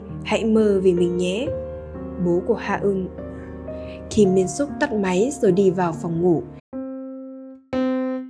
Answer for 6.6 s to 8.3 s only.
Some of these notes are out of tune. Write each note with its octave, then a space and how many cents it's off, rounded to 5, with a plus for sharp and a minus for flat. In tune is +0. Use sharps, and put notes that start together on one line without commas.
C4 +15
C4 -20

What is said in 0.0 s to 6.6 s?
hãy mơ vì mình nhé. Bố của Hạ Ưn Kim Miên Súc tắt máy rồi đi vào phòng ngủ.